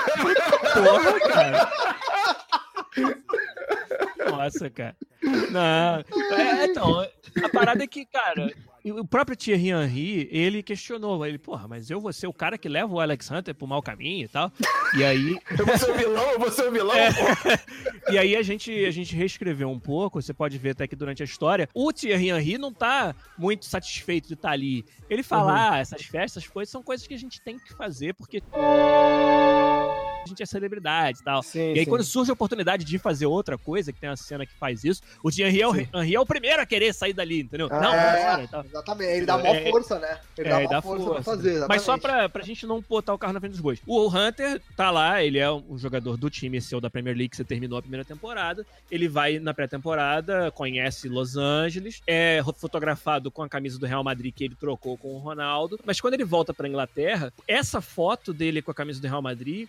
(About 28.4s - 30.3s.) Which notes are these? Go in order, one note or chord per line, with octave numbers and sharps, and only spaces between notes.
D3 D4 C#5 D5 A5